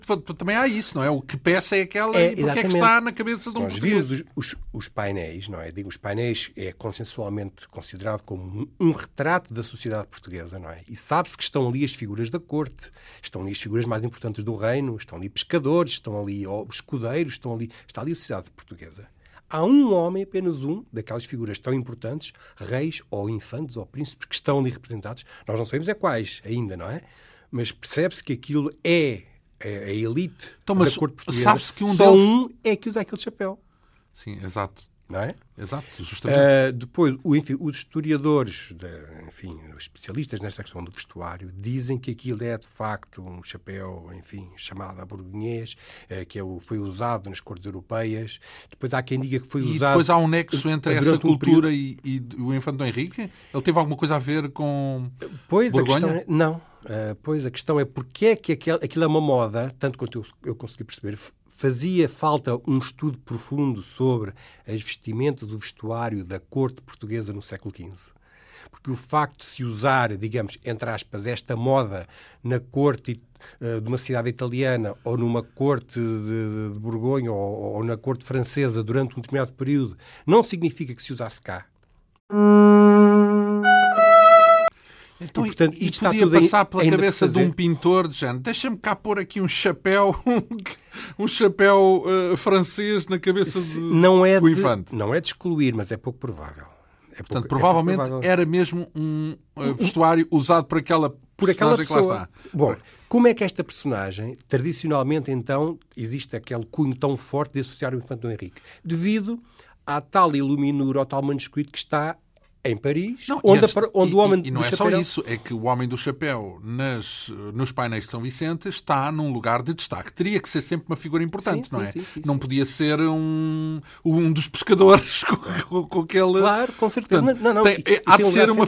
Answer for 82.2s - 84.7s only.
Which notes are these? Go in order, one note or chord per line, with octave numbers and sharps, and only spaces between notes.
G#3
F#5
E5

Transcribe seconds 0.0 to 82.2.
aquilo também há isso, não é? O que peça é aquela é, e porque é que está na cabeça de um Nós os, os, os, painéis, não é? Digo, os painéis é consensualmente considerado como um, um retrato da sociedade portuguesa, não é? E sabe-se que estão ali as figuras da corte, estão ali as figuras mais importantes do reino, estão ali pescadores, estão ali oh, escudeiros, estão ali, está ali a sociedade portuguesa. Há um homem, apenas um, daquelas figuras tão importantes, reis ou infantes ou príncipes, que estão ali representados. Nós não sabemos é quais ainda, não é? Mas percebe-se que aquilo é a elite então, da corte portuguesa. Sabe-se que um Só deles... um é que usa aquele chapéu. Sim, exato. Não é? Exato, justamente. Uh, depois, o, enfim, os historiadores, de, enfim, os especialistas nesta questão do vestuário, dizem que aquilo é de facto um chapéu, enfim, chamado a burguinhês, uh, que é o, foi usado nas cortes europeias. Depois há quem diga que foi e usado. depois há um nexo entre essa cultura um e, e, o Infante Henrique? Ele teve alguma coisa a ver com. Pois, Borgonha? a questão é, não. Uh, pois, a questão é porque é que aquilo, aquilo é uma moda, tanto quanto eu, eu consegui perceber, fazia falta um estudo profundo sobre as vestimentas, o vestuário da corte portuguesa no século XV. Porque o facto de se usar, digamos, entre aspas, esta moda na corte uh, de uma cidade italiana ou numa corte de, de Borgonha ou, ou na corte francesa durante um determinado período, não significa que se usasse cá.